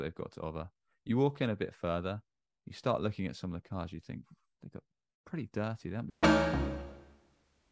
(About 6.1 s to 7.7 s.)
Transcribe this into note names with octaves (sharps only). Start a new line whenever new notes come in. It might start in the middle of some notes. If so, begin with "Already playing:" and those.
D2 E3 A3 D#4 C#5 F6
C#2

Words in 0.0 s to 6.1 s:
they've got to offer. You walk in a bit further. You start looking at some of the cars. You think they've got pretty dirty. They haven't